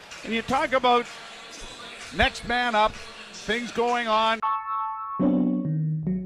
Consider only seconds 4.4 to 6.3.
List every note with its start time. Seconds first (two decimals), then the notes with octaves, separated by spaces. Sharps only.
4.42 A5 C#6 E6
5.20 F#3 B3 C4 D4 C#5
5.65 D#3
6.03 A1 F#3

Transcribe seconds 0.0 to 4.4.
And you talk about next man up, things going on.